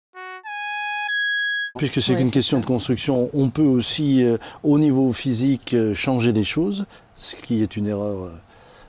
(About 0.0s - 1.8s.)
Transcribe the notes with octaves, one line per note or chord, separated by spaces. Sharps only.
F#4
G#5
G#6